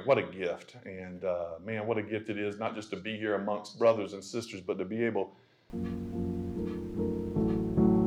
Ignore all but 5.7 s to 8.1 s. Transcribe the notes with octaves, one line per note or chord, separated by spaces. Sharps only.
F#2 F3 A#3
F#2 F3 A#3
F#2 F3 A3 D#4 A#4
F#2 F3 A3 D#4 A#4
A1 A2 F#3 A3
A1 A2 F#3 A3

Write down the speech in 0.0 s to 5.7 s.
What a gift, and uh, man, what a gift it is not just to be here amongst brothers and sisters, but to be able